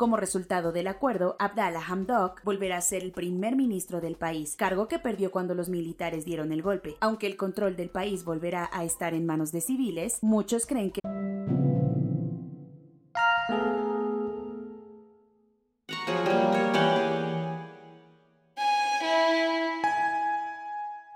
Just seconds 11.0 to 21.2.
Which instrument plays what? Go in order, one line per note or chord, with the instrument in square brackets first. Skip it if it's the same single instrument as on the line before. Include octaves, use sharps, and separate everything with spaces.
[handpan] G3 E5
A#2 C#3 F3 B3 C4 F4
D3 E3
[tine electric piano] F5 A#5 F6
A3 B3 G#4 A4
[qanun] F#5 A#5 C#6
F3 F#3 G#4
G3 A#3
A#4 C#5
E3 G4 D5 F#5
G#4
[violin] G#5
E4
[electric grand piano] G#5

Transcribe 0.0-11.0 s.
Como resultado del acuerdo, Abdallah Hamdok volverá a ser el primer ministro del país, cargo que perdió cuando los militares dieron el golpe. Aunque el control del país volverá a estar en manos de civiles, muchos creen que